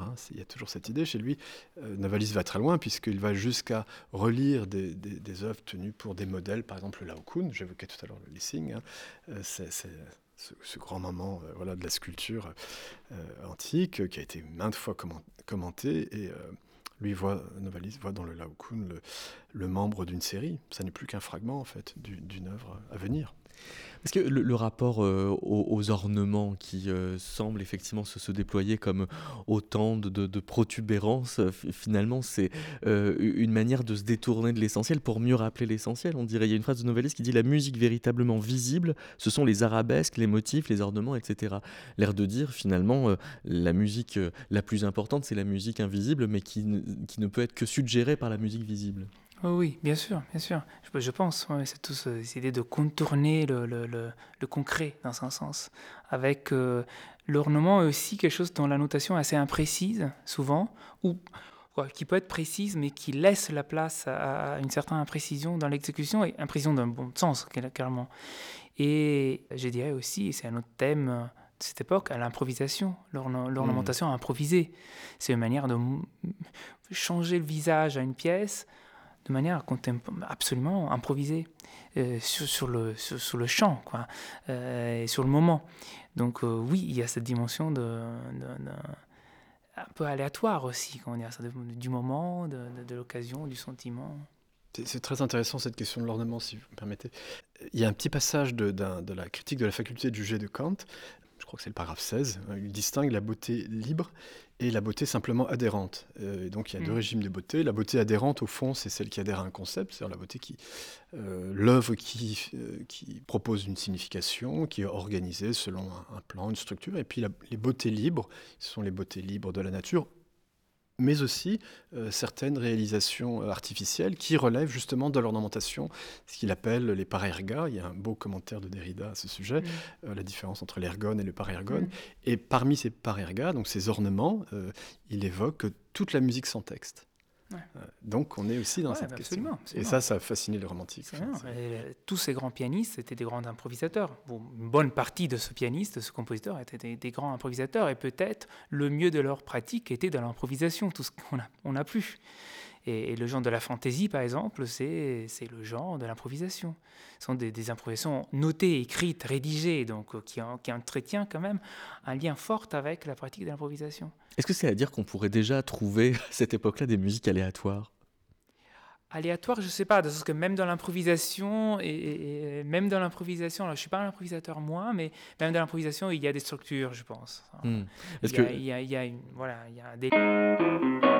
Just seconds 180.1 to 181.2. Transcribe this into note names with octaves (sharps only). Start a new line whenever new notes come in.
G#3 D#4
F2 E3 F3
C3
C2 C3 D#3 B3 D#4 C#5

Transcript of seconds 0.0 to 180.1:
Hein. Il y a toujours cette idée chez lui. Euh, Novalis va très loin puisqu'il va jusqu'à relire des, œuvres tenues pour des modèles, par exemple le Laocoon, j'évoquais tout à l'heure le Lissing, hein. euh, c'est ce, grand moment voilà, de la sculpture antique qui a été maintes fois commenté et lui voit, Novalis voit dans le Laocoon le, le membre d'une série. Ça n'est plus qu'un fragment en fait d'une œuvre à venir. Est-ce que le, rapport euh, aux, ornements qui euh, semble effectivement se, déployer comme autant de, protubérances, finalement, c'est euh, une manière de se détourner de l'essentiel pour mieux rappeler l'essentiel On dirait, il y a une phrase de Novalis qui dit La musique véritablement visible, ce sont les arabesques, les motifs, les ornements, etc. L'air de dire, finalement, la musique la plus importante, c'est la musique invisible, mais qui, qui ne peut être que suggérée par la musique visible. Oh oui, bien sûr, bien sûr. Je, pense, c'est tout cette idée de contourner le, le, le, concret dans un sens. Avec euh, l'ornement est aussi quelque chose dont la notation est assez imprécise, souvent, ou qui peut être précise, mais qui laisse la place à, une certaine imprécision dans l'exécution, et imprécision d'un bon sens, clairement. Et je dirais aussi, c'est un autre thème de cette époque, à l'improvisation, l'ornementation mmh. improvisée. C'est une manière de changer le visage à une pièce de manière absolument improvisée euh, sur, sur, le, sur, le champ quoi, euh, sur le moment. Donc euh, oui, il y a cette dimension de, un peu aléatoire aussi, comment dire, ça du moment, de, de l'occasion, du sentiment. C'est très intéressant cette question de l'ornement, si vous me permettez. Il y a un petit passage de, de la critique de la faculté de juger de Kant je crois que c'est le paragraphe 16, hein, il distingue la beauté libre et la beauté simplement adhérente. Euh, et donc il y a deux mm. régimes de beauté. La beauté adhérente, au fond, c'est celle qui adhère à un concept, c'est-à-dire la beauté qui, euh, l'œuvre qui, euh, qui propose une signification, qui est organisée selon un, plan, une structure. Et puis les beautés libres, ce sont les beautés libres de la nature mais aussi euh, certaines réalisations euh, artificielles qui relèvent justement de l'ornementation, ce qu'il appelle les parergas. Il y a un beau commentaire de Derrida à ce sujet, euh, la différence entre l'ergone et le parergone. Et parmi ces parergas, donc ces ornements, il évoque toute la musique sans texte. Euh, donc on est aussi dans cette question. Et ça, ça a fasciné les romantiques. tous ces grands pianistes étaient des grands improvisateurs. une bonne partie de ce pianiste, de ce compositeur, étaient des, grands improvisateurs. Et peut-être le mieux de leur pratique était dans l'improvisation, tout ce qu'on a, on a plus. Et, le genre de la fantaisie, par exemple, c'est le genre de l'improvisation. Ce sont des, improvisations notées, écrites, rédigées, donc euh, qui, qui entretient quand même un lien fort avec la pratique de l'improvisation. Est-ce que c'est à dire qu'on pourrait déjà trouver à cette époque-là des musiques aléatoires? Aléatoire, je sais pas, parce que même dans l'improvisation, et, même dans l'improvisation, alors je suis pas un improvisateur moi, mais même dans l'improvisation, il y a des structures, je pense. Hmm. Il, y a, il, y a, il, y a une, voilà, il y a des